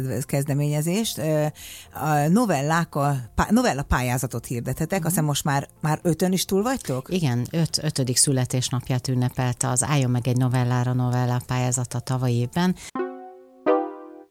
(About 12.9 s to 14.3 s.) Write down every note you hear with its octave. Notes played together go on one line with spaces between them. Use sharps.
C4 F#4
D#4 F4 G4 B4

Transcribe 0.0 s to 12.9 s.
kezdeményezést. A novellákkal, novella pályázatot hirdetetek, uh-huh. aztán most már, már ötön is túl vagytok? Igen, öt, ötödik születésnapját ünnepelte az Álljon meg egy novellára novella pályázata tavaly évben.